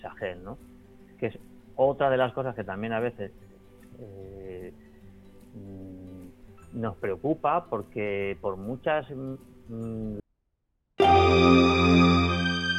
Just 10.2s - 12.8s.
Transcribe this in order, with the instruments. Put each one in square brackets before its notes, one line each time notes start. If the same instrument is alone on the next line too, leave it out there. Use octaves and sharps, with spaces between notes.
[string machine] F2 D6 D#6 [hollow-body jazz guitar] G4 F5 G5
[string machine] G6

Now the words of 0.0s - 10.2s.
Sahel, ¿no? Que es Otra de las cosas que también a veces eh, nos preocupa porque por muchas mm,